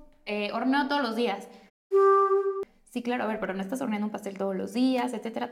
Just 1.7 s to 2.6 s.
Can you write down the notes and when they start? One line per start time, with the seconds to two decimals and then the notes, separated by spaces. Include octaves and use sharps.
1.92 G4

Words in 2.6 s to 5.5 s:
Sí, claro, a ver, pero no estás horneando un pastel todos los días, etcétera.